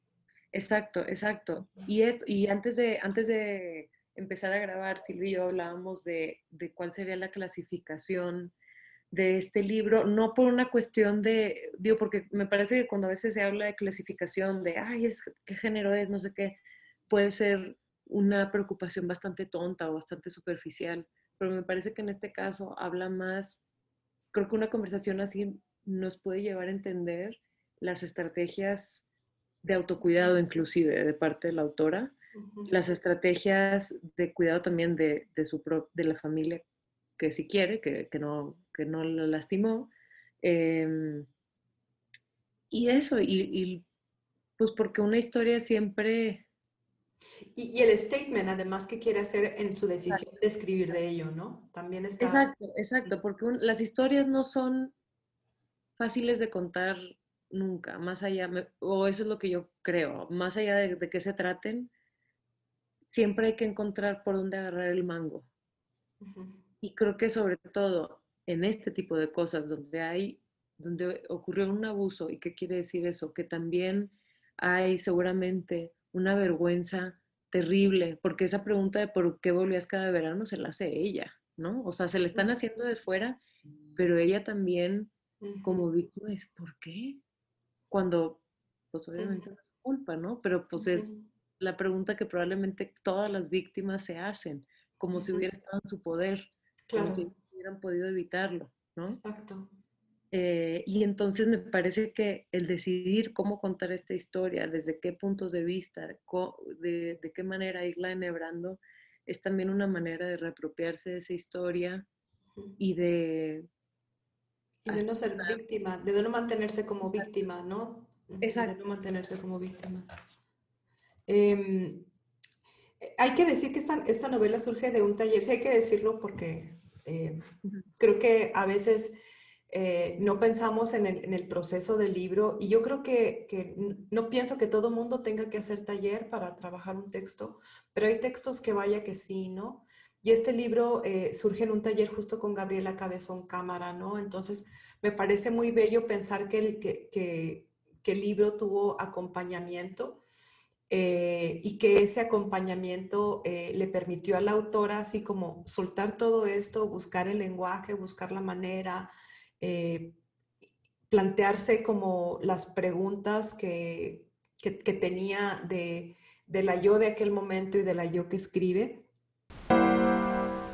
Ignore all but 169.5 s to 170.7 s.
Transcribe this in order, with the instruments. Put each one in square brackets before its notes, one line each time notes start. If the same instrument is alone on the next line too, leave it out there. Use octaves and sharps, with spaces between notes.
[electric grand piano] G3 A#3 E4 G4 C5 F#5